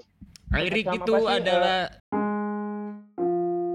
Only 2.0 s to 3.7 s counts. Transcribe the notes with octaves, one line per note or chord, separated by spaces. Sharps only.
G#3
F3